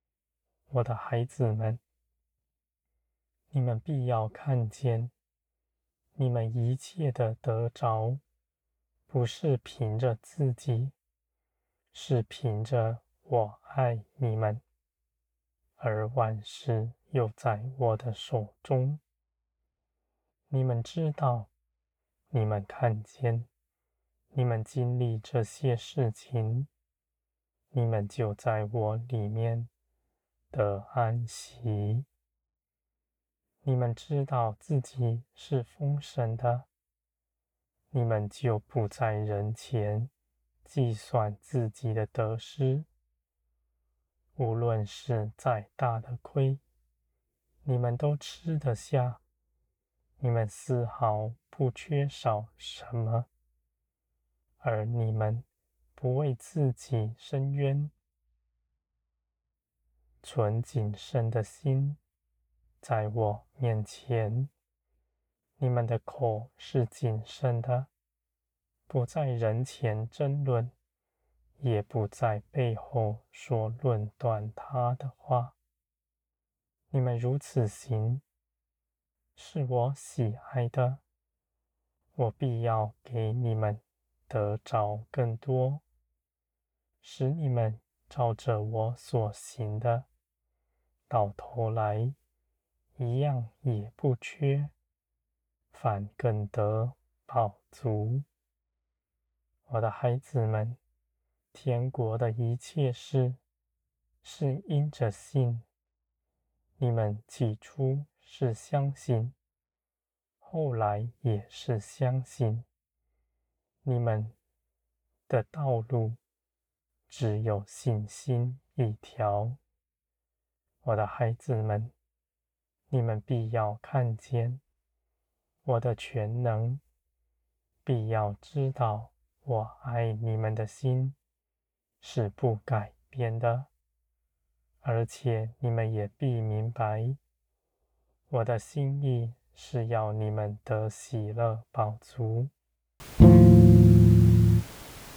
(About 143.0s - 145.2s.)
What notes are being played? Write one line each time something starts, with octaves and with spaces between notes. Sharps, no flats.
D#2 A2 F3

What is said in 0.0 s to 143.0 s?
我的孩子们，你们必要看见。你们一切的得着，不是凭着自己，是凭着我爱你们，而万事又在我的手中。你们知道，你们看见，你们经历这些事情，你们就在我里面的安息。你们知道自己是封神的，你们就不在人前计算自己的得失。无论是再大的亏，你们都吃得下，你们丝毫不缺少什么，而你们不为自己伸冤，存谨慎的心。在我面前，你们的口是谨慎的，不在人前争论，也不在背后说论断他的话。你们如此行，是我喜爱的，我必要给你们得着更多，使你们照着我所行的，到头来。一样也不缺，反更得饱足。我的孩子们，天国的一切事是因着信。你们起初是相信，后来也是相信。你们的道路只有信心一条。我的孩子们。你们必要看见我的全能，必要知道我爱你们的心是不改变的，而且你们也必明白，我的心意是要你们得喜乐饱足，